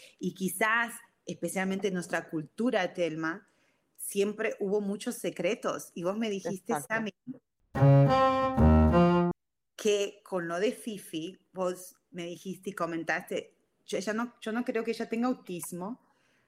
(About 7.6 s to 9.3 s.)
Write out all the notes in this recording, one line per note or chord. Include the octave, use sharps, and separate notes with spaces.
C#3
C4
D#2
F3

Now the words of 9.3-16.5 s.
que con lo de Fifi, vos me dijiste y comentaste, yo, no, yo no creo que ella tenga autismo.